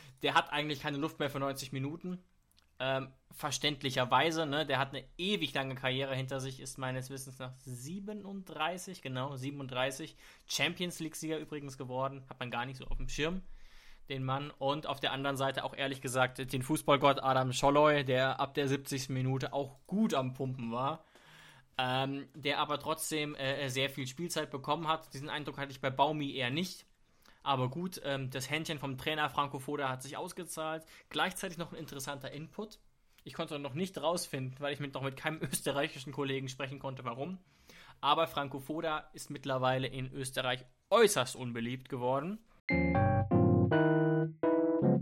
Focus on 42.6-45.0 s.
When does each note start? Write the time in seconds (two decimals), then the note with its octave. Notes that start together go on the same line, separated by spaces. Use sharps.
42.69 D#2 F3 C#4 C7
42.95 G#1 G2 B2 C#5 G5
43.31 G2 A#2 D#3 F#3 C4 F4
43.72 D#3 D#4 E4 F#6
44.43 D#4 E4 B4
44.82 C#3 F3 F#3 G#3 B3